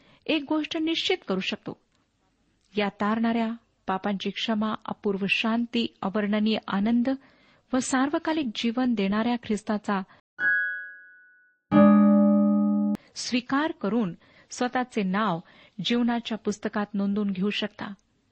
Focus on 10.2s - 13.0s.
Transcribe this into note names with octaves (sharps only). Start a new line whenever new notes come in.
F#6 G#6
G#3 D4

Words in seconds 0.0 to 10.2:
एक गोष्ट निश्चित करू शकतो. या तारणाऱ्या पापांची क्षमा अपूर्व शांती अवर्णनीय आनंद व सार्वकालिक जीवन देणाऱ्या ख्रिस्ताचा